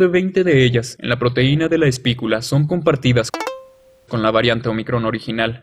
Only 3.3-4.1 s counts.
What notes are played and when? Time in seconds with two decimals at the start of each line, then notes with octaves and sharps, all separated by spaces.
3.34 E4
3.40 A4
3.47 C5